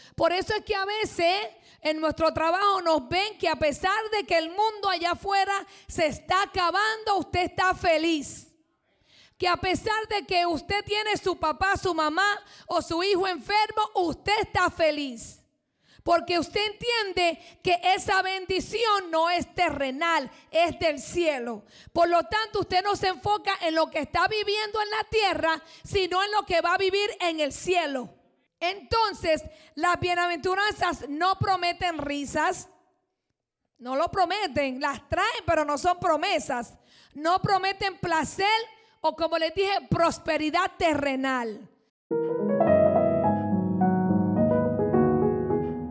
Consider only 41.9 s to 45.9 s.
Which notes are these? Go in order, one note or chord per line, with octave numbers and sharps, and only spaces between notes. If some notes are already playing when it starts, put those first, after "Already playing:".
E3 A#4
B4
G#3
C#5
E5
F#2 D#5
D#5
B3 E5
G#2 G#5
F#3
F#3 F#5
G#2
D#2 D#5
B4
B3 B4
G#4
D#2 F#4
D#2 G#4
E2 G#4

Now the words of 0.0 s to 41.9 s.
Por eso es que a veces en nuestro trabajo nos ven que a pesar de que el mundo allá afuera se está acabando, usted está feliz. Que a pesar de que usted tiene su papá, su mamá o su hijo enfermo, usted está feliz. Porque usted entiende que esa bendición no es terrenal, es del cielo. Por lo tanto, usted no se enfoca en lo que está viviendo en la tierra, sino en lo que va a vivir en el cielo. Entonces, las bienaventuranzas no prometen risas. No lo prometen, las traen, pero no son promesas. No prometen placer o como les dije, prosperidad terrenal.